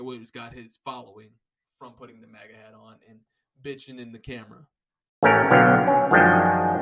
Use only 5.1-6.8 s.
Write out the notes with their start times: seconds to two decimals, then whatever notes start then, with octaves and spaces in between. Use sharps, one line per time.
5.23 A1 A3 C#4 A#4 A#5
5.50 B1 D3 F#3 B3 F5 G5
5.87 C#4
6.11 F#2 D#3 F3 G#3 D4 G5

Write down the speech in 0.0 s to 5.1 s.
Williams got his following from putting the MAGA hat on and bitching in the camera